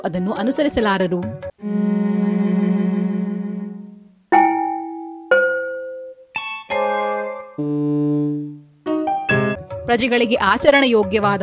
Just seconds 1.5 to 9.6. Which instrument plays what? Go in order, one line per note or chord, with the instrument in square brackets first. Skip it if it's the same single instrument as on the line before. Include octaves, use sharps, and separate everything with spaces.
[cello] F#3 G#3
[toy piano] E4 G5 G#5
C5
[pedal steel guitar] A5 C#6
[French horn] G#3 [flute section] C5 D6 [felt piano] C#5 A5 C7 [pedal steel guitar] G#5
[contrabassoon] D3
[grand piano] D#4 F#4
G5
C3 G#3 G#6 E7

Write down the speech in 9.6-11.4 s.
ಪ್ರಜೆಗಳಿಗೆ ಆಚರಣಯೋಗ್ಯವಾದ